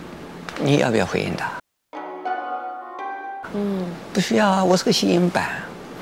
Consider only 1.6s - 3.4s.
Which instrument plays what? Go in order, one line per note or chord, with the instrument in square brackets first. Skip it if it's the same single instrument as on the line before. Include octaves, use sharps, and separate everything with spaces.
[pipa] F#3 C#4 D#4
[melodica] B3 C#4 [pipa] F4 F#5
[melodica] F4 F#4
[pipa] G4 [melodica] G5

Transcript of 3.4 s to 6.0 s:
嗯，不需要啊，我是个吸音板。